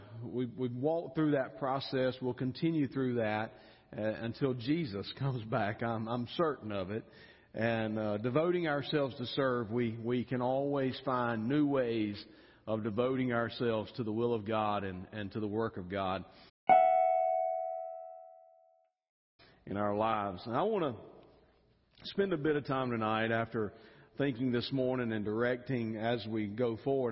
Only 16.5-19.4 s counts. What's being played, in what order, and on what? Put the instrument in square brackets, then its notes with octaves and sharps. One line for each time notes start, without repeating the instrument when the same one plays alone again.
[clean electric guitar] E5 F#5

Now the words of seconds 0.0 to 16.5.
we, we walk through that process. We'll continue through that uh, until Jesus comes back. I'm, I'm certain of it. And uh, devoting ourselves to serve, we, we can always find new ways of devoting ourselves to the will of God and, and to the work of God